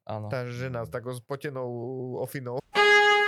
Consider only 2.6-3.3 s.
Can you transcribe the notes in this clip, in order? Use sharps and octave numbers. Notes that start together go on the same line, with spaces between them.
G#4 G#5